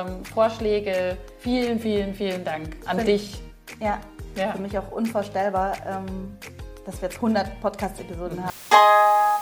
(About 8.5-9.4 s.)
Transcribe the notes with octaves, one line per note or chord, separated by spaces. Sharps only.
G#4 D#5 G#5 C6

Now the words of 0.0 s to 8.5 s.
ähm, Vorschläge. Vielen, vielen, vielen Dank an Find- dich. Ja, Ja. für mich auch unvorstellbar, ähm, dass wir jetzt 100 Podcast-Episoden Mhm.